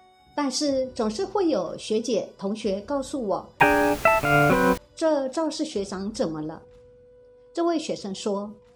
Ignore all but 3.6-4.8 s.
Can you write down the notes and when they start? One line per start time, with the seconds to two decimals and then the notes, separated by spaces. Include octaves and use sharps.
3.61 D4 G#4 G5 G#5 A#5
4.05 E5 A5
4.23 D3 F5
4.50 F#3 C4 B4 C5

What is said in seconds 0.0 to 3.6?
但是总是会有学姐、同学告诉我，